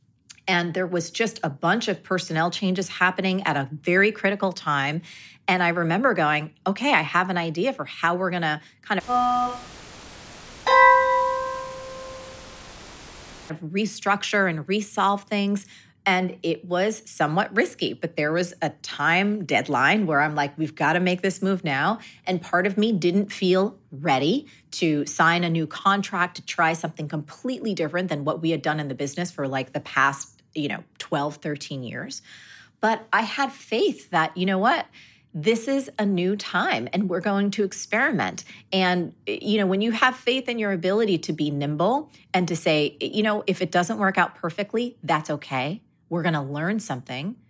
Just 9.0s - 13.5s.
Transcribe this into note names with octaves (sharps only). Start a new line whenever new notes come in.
B3
C5 B5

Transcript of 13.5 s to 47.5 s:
of restructure and resolve things. And it was somewhat risky, but there was a time deadline where I'm like, we've got to make this move now. And part of me didn't feel ready to sign a new contract, to try something completely different than what we had done in the business for like the past, you know, 12, 13 years. But I had faith that, you know what? this is a new time and we're going to experiment. And, you know, when you have faith in your ability to be nimble and to say, you know, if it doesn't work out perfectly, that's okay. We're going to learn something.